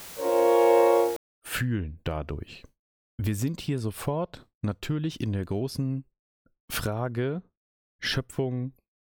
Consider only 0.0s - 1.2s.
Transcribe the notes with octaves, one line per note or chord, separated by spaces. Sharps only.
C#4 F4 A#4 C5 C#5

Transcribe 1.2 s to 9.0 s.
fühlen dadurch. Wir sind hier sofort natürlich in der großen Frage Schöpfung